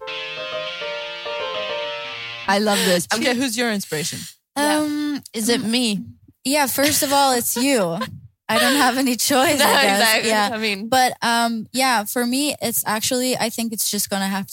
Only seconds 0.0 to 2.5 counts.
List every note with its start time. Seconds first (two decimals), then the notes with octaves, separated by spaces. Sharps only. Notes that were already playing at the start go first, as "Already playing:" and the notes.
Already playing: A4 C5
0.08 D#3
0.37 C5 D#5
0.52 C5 D#5
0.67 F3
0.81 A#4 D5
1.25 A#4 D5
1.40 A4 C5
1.54 G3 C5 D#5
1.69 F3 A#4 D5
1.84 D3
2.04 C3
2.13 A#2